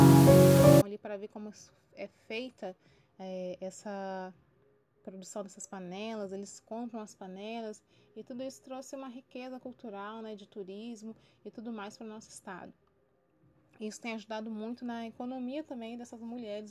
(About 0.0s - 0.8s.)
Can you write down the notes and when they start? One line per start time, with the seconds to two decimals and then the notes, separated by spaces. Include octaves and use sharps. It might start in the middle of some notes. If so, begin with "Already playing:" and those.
Already playing: F#2 C#3 E3
0.27 F#2 C#5
0.59 C#5
0.63 C#3 E3 D5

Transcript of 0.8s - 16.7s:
ali para ver como é feita é, essa produção dessas panelas, eles compram as panelas e tudo isso trouxe uma riqueza cultural, né, de turismo e tudo mais para o nosso estado. Isso tem ajudado muito na economia também dessas mulheres